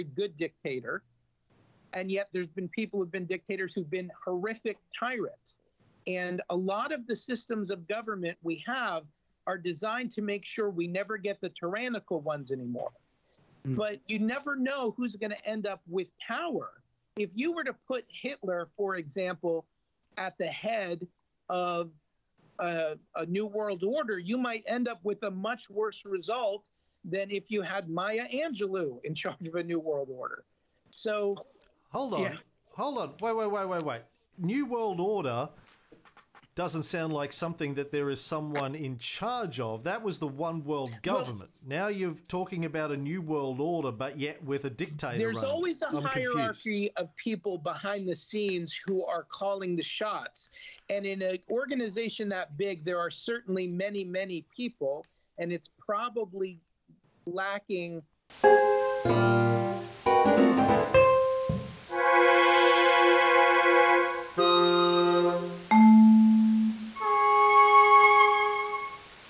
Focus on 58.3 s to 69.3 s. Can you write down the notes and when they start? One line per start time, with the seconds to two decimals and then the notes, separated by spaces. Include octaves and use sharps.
58.44 G#4 C5
59.05 A#2 G3 F4
60.06 F#4 A#4 B4 D#5 G5
60.24 G#3 D4 D#4 A#4
60.37 F3 A3 C4 F#4 A#4 C#5
60.56 G#2 D3 C5 G5
60.68 E2 D3 B3 E4 A4 C5
60.94 C5
61.88 F4 B4 C5 G#5 C#6
64.38 F3 G4 D#6
65.71 A3
67.02 G#4 C#6